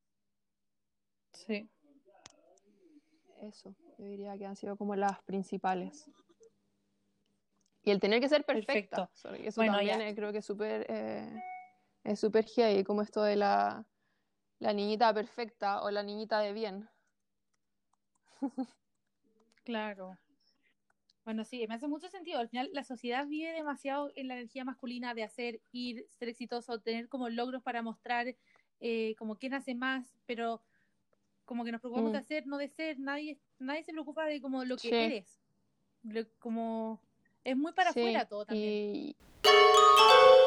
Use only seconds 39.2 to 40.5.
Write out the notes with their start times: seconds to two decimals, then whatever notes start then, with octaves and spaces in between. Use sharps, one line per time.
39.44 G#4 A4 D#5 F#5 C#6 A6
39.74 C#6 D#6
39.97 A4 A5 C#6 E7 G7
40.09 B4 C5 F#5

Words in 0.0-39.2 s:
Sí. Eso, yo diría que han sido como las principales. Y el tener que ser perfecta. Eso también creo que es súper eh, es súper gay, como esto de la, la niñita perfecta o la niñita de bien. claro. Bueno, sí, me hace mucho sentido. Al final, la sociedad vive demasiado en la energía masculina de hacer, ir, ser exitoso, tener como logros para mostrar eh, como quién hace más, pero como que nos preocupamos de mm. hacer, no de ser. Nadie, nadie se preocupa de como lo que eres. como es muy para afuera todo también.